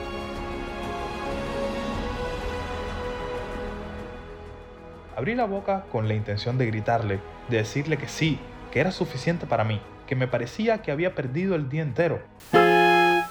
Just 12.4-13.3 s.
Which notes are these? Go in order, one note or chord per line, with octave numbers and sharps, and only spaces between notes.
F3 F4 G#4 G#5 E6